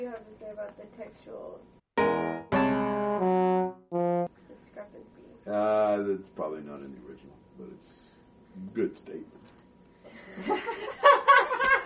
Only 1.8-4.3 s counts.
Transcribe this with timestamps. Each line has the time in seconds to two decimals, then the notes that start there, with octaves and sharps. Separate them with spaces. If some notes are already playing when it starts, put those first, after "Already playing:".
1.97 E2 G#3 A#4
2.52 C2 G#3 C#5 A5
3.19 F#3
3.93 F3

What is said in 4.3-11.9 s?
discrepancy? Uh, that's probably not in the original, but it's a good statement. I